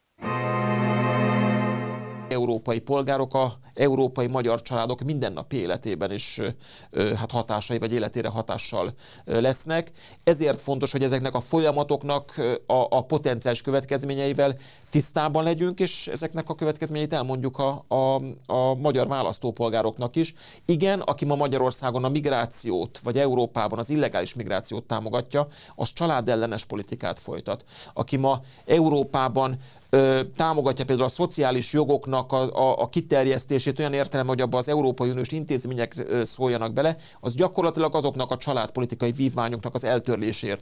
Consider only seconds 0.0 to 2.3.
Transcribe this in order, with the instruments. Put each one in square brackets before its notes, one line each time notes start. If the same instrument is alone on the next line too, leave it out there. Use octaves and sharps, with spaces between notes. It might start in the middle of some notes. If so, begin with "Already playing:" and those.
[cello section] B2 G#3 F4 A4 C5 D#5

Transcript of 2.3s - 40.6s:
európai polgárok, a európai magyar családok mindennapi életében is hát hatásai, vagy életére hatással lesznek. Ezért fontos, hogy ezeknek a folyamatoknak a, a potenciális következményeivel tisztában legyünk, és ezeknek a következményeit elmondjuk a, a, a magyar választópolgároknak is. Igen, aki ma Magyarországon a migrációt, vagy Európában az illegális migrációt támogatja, az családellenes politikát folytat. Aki ma Európában ö, támogatja például a szociális jogoknak a, a, a kiterjesztését olyan értelem, hogy abban az Európai Uniós intézmények ö, szóljanak bele, az gyakorlatilag azoknak a családpolitikai vívmányoknak az eltörléséért